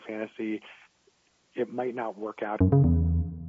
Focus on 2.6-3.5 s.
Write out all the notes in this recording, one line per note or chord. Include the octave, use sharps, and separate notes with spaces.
F#2
C#3
E2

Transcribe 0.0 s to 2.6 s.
fantasy, it might not work out